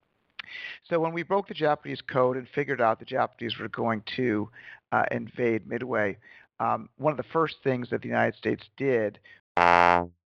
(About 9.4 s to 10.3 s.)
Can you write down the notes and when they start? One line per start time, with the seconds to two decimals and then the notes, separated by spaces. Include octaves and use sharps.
9.57 F2